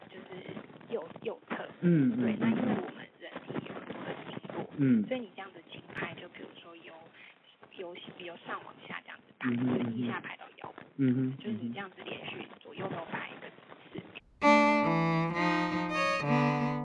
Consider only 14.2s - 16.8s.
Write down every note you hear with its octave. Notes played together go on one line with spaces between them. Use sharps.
A3 D4
E3
F3 D#4
C#5 D#5
D3 B3